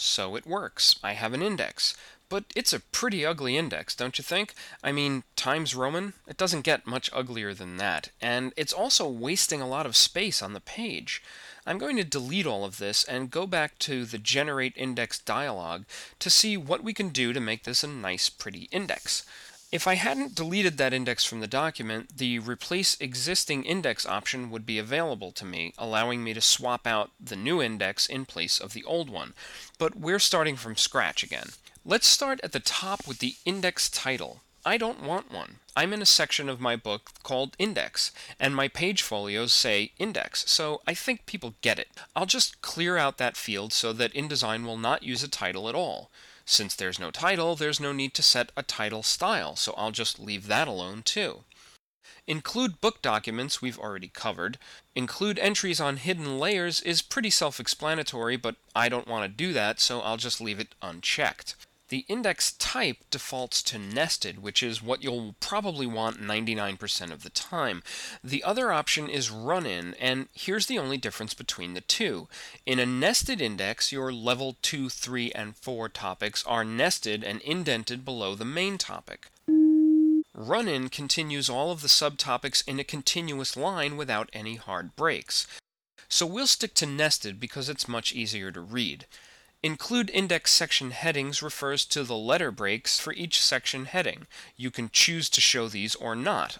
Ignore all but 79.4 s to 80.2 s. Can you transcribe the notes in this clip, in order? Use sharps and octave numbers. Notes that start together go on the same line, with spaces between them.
D#4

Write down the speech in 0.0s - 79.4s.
So it works. I have an index. But it's a pretty ugly index, don't you think? I mean, Times Roman? It doesn't get much uglier than that. And it's also wasting a lot of space on the page. I'm going to delete all of this and go back to the Generate Index dialog to see what we can do to make this a nice, pretty index. If I hadn't deleted that index from the document, the Replace Existing Index option would be available to me, allowing me to swap out the new index in place of the old one. But we're starting from scratch again. Let's start at the top with the index title. I don't want one. I'm in a section of my book called Index, and my page folios say Index, so I think people get it. I'll just clear out that field so that InDesign will not use a title at all. Since there's no title, there's no need to set a title style, so I'll just leave that alone too. Include book documents we've already covered. Include entries on hidden layers is pretty self-explanatory, but I don't want to do that, so I'll just leave it unchecked. The index type defaults to nested, which is what you'll probably want 99% of the time. The other option is run in, and here's the only difference between the two. In a nested index, your level 2, 3, and 4 topics are nested and indented below the main topic.